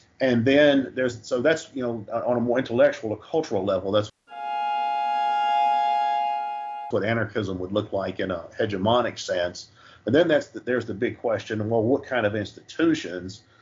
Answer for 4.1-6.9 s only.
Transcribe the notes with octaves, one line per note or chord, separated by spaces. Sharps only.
F5 G#5